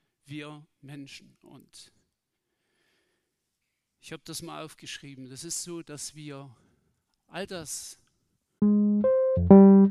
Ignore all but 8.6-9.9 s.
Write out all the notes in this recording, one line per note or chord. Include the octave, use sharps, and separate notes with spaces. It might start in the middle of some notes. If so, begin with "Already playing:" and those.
G#3
C5
F2
G3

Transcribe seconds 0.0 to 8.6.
wir Menschen. Und ich habe das mal aufgeschrieben. Das ist so, dass wir all das,